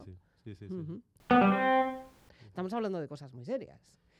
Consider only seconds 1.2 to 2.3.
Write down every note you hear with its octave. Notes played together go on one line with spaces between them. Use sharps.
B3
G3
C4